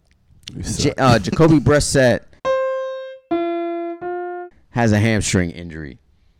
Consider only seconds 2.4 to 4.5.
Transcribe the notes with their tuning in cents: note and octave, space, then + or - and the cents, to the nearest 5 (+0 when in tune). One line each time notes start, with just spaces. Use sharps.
C5 +10
F4 -45
F4 +25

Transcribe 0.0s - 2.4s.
J- uh, Jacoby Brissett